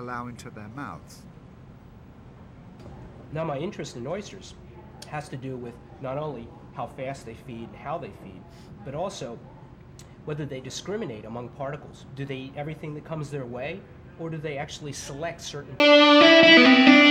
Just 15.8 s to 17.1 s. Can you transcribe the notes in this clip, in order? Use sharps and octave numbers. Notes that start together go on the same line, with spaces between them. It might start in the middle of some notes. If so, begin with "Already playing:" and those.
Already playing: D4
E4
E4
B3
C4
D4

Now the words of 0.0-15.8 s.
allow into their mouths. Now, my interest in oysters has to do with not only how fast they feed and how they feed, but also whether they discriminate among particles. Do they eat everything that comes their way, or do they actually select certain